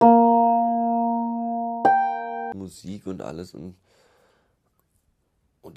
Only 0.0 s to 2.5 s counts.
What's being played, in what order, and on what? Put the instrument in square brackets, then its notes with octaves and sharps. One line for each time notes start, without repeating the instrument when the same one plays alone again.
[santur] A#3
G5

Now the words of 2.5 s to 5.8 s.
Musik und alles und und